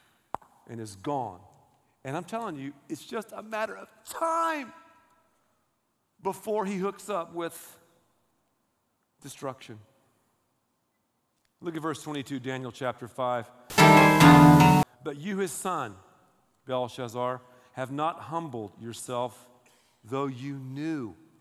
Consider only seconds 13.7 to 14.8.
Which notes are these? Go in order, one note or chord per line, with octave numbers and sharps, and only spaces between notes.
D#3 G3 E4 G4 A4
C5 G#5
E2 D3 B3 F4
F#3